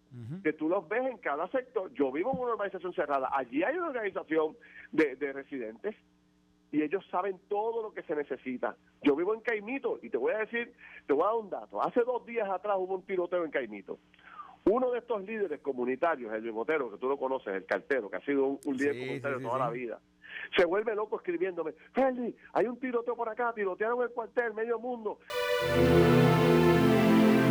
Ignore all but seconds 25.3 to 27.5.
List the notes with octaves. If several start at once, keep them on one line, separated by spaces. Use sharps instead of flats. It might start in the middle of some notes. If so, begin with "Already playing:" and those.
Already playing: B4 D5
E2 C3 E3 B3 F4 A4
C3 F3 A3 C4 E4 G4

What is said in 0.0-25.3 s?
que tú los ves en cada sector. Yo vivo en una organización cerrada, allí hay una organización de, residentes y ellos saben todo lo que se necesita. Yo vivo en Caimito y te voy a decir, te voy a dar un dato. Hace dos días atrás hubo un tiroteo en Caimito. Uno de estos líderes comunitarios, el Bimotero, que tú lo conoces, el cartero, que ha sido un, líder comunitario toda la vida, se vuelve loco escribiéndome, Feli, hay un tiroteo por acá, tirotearon el cuartel, medio mundo,